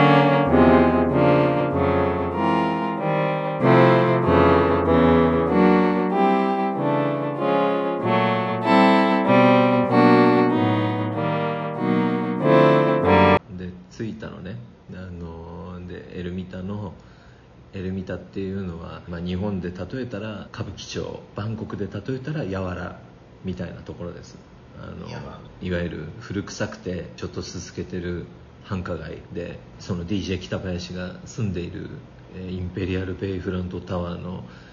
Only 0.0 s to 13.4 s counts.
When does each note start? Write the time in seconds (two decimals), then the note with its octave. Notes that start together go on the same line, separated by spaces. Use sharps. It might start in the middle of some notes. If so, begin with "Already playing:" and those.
Already playing: D3 F#3 A#3 C#4
0.46 E2 C3 F3 G#3
1.08 C#3 F3 A#3 D4
1.72 F2 C#3 F#3 A3
2.34 E3 G#3 C4 F4 A#4
2.97 D#3 G3 C4
3.61 C3 F3 A3 C4 E4
4.23 F2 C#3 E3 A3
4.85 E2 C#3 E3
5.48 F#3 A#3 D4 F#4
6.11 G3 C4 E4 G4
6.74 C#3 E3 A3 D4
7.36 F3 G#3 C#4 F4
7.99 A#2 F#3 A3
8.63 G3 C4 E4 A4
9.25 B2 G3 C4
9.87 B2 F#3 A#3 D4 F#4
10.50 A2 F#3 B3 D#4
11.13 D#3 G3 A#3
11.75 B2 F#3 A#3 D#4 F#4
12.39 D3 F3 A3 C4 E4
13.02 F#2 D3 G3 A#3